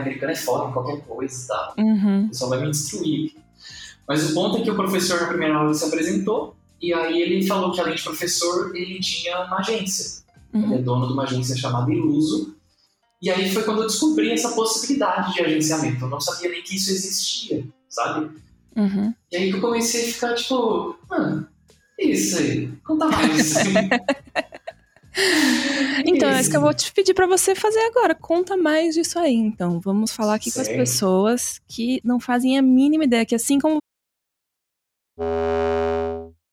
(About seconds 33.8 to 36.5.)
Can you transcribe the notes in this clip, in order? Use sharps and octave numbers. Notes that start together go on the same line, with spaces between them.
E2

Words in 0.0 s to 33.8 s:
Americano é foda em qualquer coisa e tal. Uhum. O pessoal vai me destruir. Mas o ponto é que o professor na primeira aula se apresentou e aí ele falou que além de professor, ele tinha uma agência. Uhum. Ele é dono de uma agência chamada Iluso. E aí foi quando eu descobri essa possibilidade de agenciamento. Eu não sabia nem que isso existia, sabe? Uhum. E aí que eu comecei a ficar tipo, mano, isso aí, conta mais. Então, é isso que eu vou te pedir para você fazer agora. Conta mais disso aí, então. Vamos falar aqui com as pessoas que não fazem a mínima ideia, que assim como